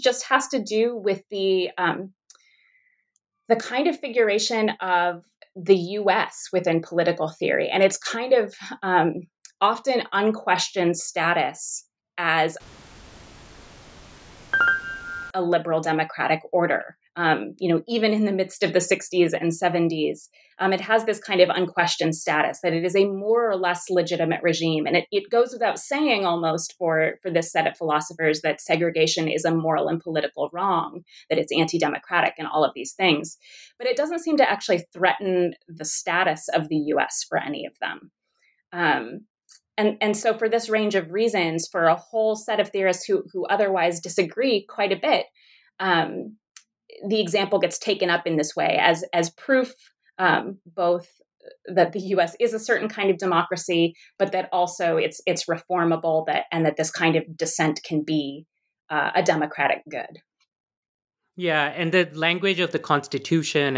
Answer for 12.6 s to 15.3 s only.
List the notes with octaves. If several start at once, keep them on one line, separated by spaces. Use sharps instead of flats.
G6
F6
G6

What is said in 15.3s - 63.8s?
a liberal democratic order um, you know, even in the midst of the 60s and 70s, um, it has this kind of unquestioned status that it is a more or less legitimate regime. And it, it goes without saying almost for, for this set of philosophers that segregation is a moral and political wrong, that it's anti democratic, and all of these things. But it doesn't seem to actually threaten the status of the US for any of them. Um, and, and so, for this range of reasons, for a whole set of theorists who, who otherwise disagree quite a bit, um, the example gets taken up in this way as as proof um, both that the U.S. is a certain kind of democracy, but that also it's it's reformable that and that this kind of dissent can be uh, a democratic good. Yeah, and the language of the Constitution